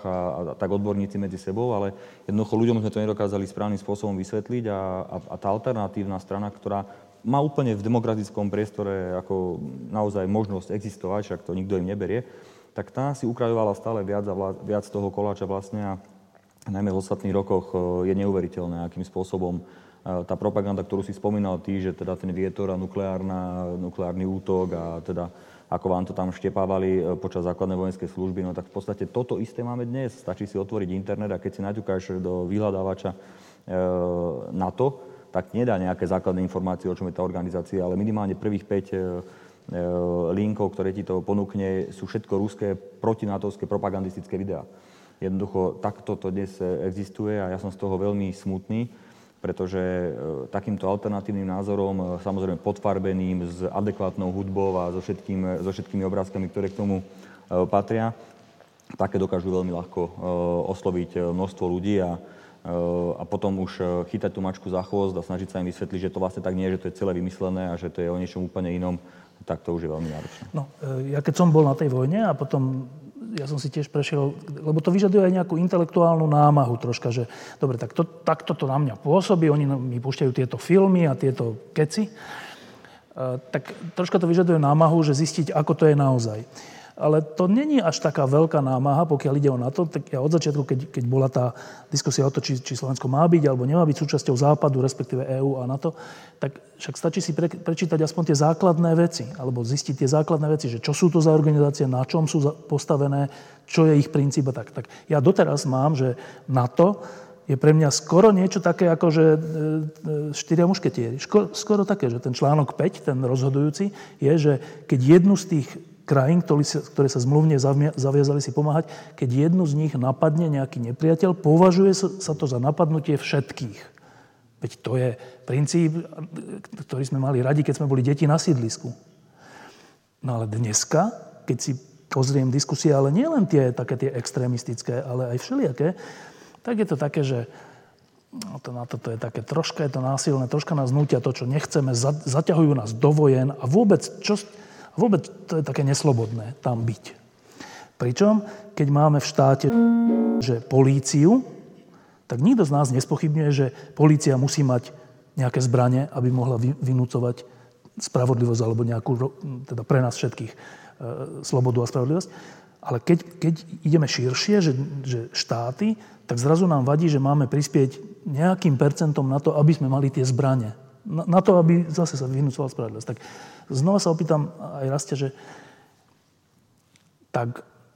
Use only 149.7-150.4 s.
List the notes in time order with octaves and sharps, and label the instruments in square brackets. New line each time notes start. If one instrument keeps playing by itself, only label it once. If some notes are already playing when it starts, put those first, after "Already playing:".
Already playing: [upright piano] A#3
[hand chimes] A3 D4 F#4 A4 C#5